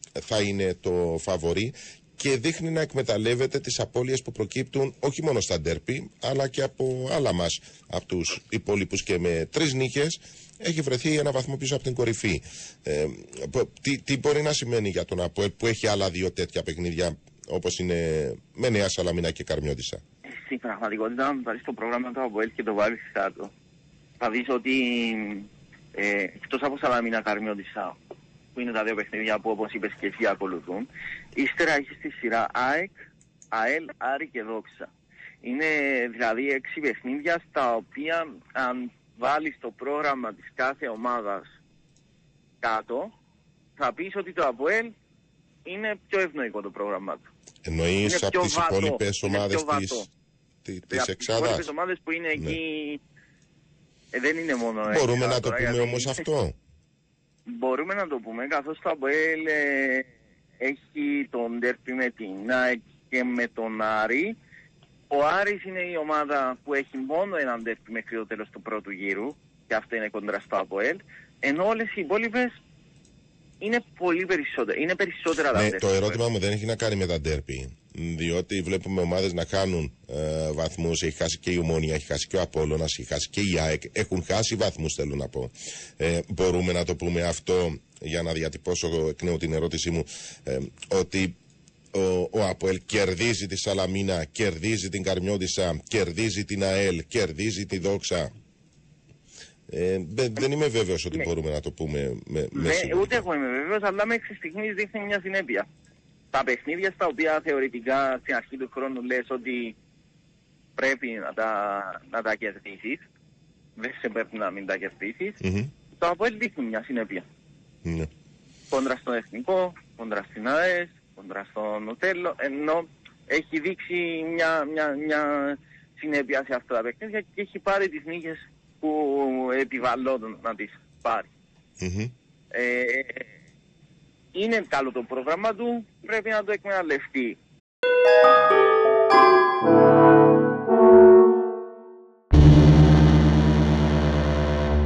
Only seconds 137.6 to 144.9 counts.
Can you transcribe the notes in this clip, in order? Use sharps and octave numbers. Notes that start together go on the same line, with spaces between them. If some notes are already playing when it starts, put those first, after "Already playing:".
B4
D#5 G#5 G#6
G5 D#6
G4 A4
E5
F#4 G5 C6 D6 G#6
A2 D3 B3 E4 B4
A3 A#3 F#4
D2 D3 D#3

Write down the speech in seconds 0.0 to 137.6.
θα είναι το φαβορή και δείχνει να εκμεταλλεύεται τις απώλειες που προκύπτουν όχι μόνο στα ντέρπι αλλά και από άλλα μας από τους υπόλοιπους και με τρεις νίκες έχει βρεθεί ένα βαθμό πίσω από την κορυφή. Ε, πο- τι, τι μπορεί να σημαίνει για τον Αποέλ που έχει άλλα δύο τέτοια παιχνίδια όπως είναι με Νέα Σαλαμίνα και Καρμιώτισσα. Στην πραγματικότητα, αν πάρεις το πρόγραμμα του ΑΠΟΕΛ και το βάλεις κάτω, θα δεις ότι ε, εκτός από Σαλαμίνα Καρμιώτισσα, που είναι τα δύο παιχνίδια που όπως είπες και εσύ ακολουθούν, ύστερα έχεις τη σειρά ΑΕΚ, ΑΕΛ, Άρη και Δόξα. Είναι δηλαδή έξι παιχνίδια στα οποία αν βάλεις το πρόγραμμα της κάθε ομάδας κάτω, θα πεις ότι το ΑΠΟΕΛ είναι πιο ευνοϊκό το πρόγραμμα του. Εννοείς Είναι από πιο τις βατό. υπόλοιπες Είναι ομάδες πιο της, βατό. τη- Από της τις εξάδας; υπόλοιπες ομάδες που είναι Ναι. εκεί ε, δεν είναι μόνο Μπορούμε εξάδας να το τώρα, πούμε γιατί- όμως αυτό. Μπορούμε να το πούμε καθώς το ΑΠΟΕΛ ε, έχει τον τέρπι με την ΑΕΚ και με τον Άρη. Ο Άρης είναι η ομάδα που έχει μόνο έναν τέρπι μέχρι το τέλος του πρώτου γύρου και αυτό είναι κοντρά στο ΑΠΟΕΛ. Ενώ όλες οι υπόλοιπες είναι πολύ περισσότερα. Είναι περισσότερα τα Ναι, τέρπι το του ερώτημα ΑΠΟΕΛ. μου δεν έχει να κάνει με τα ντέρπι. Διότι βλέπουμε ομάδες να χάνουν ε, βαθμούς. Έχει χάσει και η Ομόνια, έχει χάσει και ο Απόλλωνας, έχει χάσει και η ΑΕΚ. Έχουν χάσει βαθμούς θέλω να πω. Ε, μπορούμε να το πούμε αυτό για να διατυπώσω εκ νέου την ερώτησή μου. ε, ότι ο, ο Αποέλ κερδίζει τη Σαλαμίνα, κερδίζει την Καρμιώτισσα, κερδίζει την ΑΕΛ, κερδίζει τη Δόξα. Ε, δεν- δεν είμαι βέβαιος ότι Ναι. μπορούμε να το πούμε με, με Ναι, σιγουριά. ούτε εγώ είμαι βέβαιος, αλλά μέχρι στιγμής δείχνει μια συνέπεια. Τα παιχνίδια στα οποία θεωρητικά στην αρχή του χρόνου λες ότι πρέπει να τα, να τα κερδίσεις, δεν σε πρέπει να μην τα κερδίσεις, Μμμ. το ΑΠΟΕΛ δείχνει μια συνέπεια. Ναι. Κόντρα στον Εθνικό, κόντρα στην ΑΕΣ, κόντρα στον Οτέλο, ενώ έχει δείξει μια, μια, μια συνέπεια σε αυτά τα παιχνίδια και έχει πάρει τις νίκες που επιβαλλόταν να τις πάρει. Μμμ. Ε, είναι καλό το πρόγραμμα του, πρέπει να το εκμεταλλευτεί.